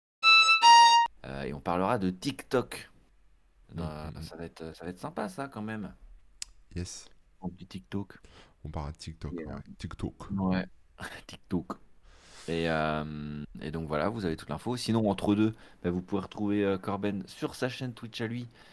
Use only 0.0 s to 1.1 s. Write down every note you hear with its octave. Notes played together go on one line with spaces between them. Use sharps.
E6
A#5